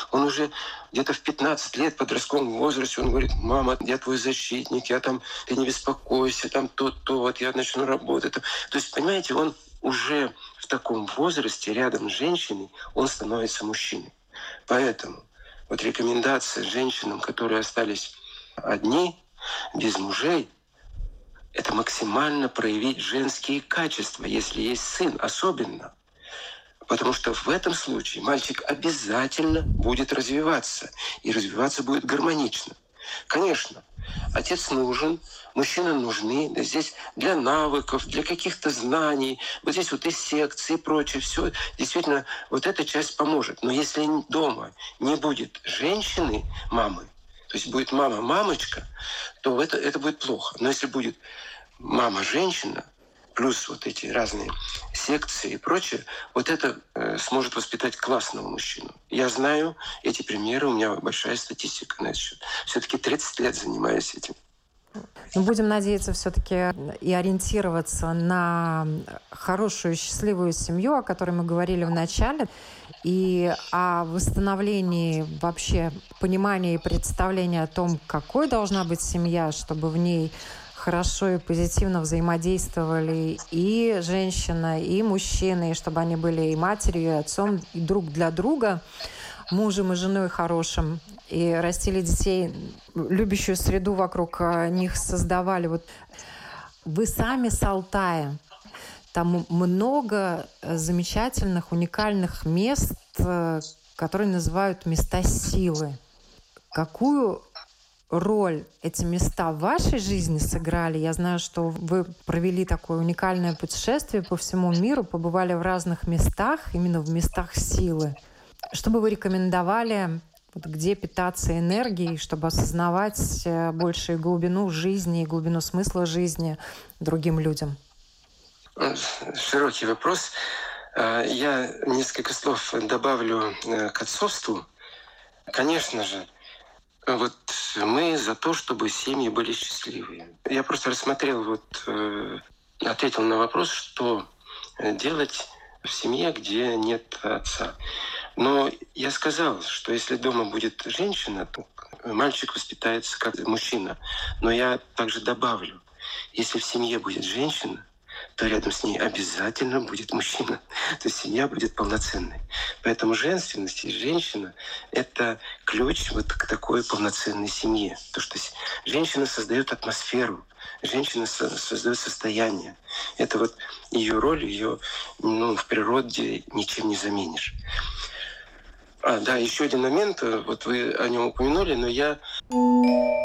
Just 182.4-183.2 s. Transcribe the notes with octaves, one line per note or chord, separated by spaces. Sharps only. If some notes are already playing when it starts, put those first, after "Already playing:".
B3 A5
D5 D#5